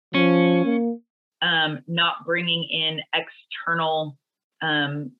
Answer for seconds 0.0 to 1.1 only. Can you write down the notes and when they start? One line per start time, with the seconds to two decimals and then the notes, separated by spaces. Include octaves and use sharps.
0.14 F3 C#4
0.65 A#3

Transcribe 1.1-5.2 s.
um, not bringing in external um,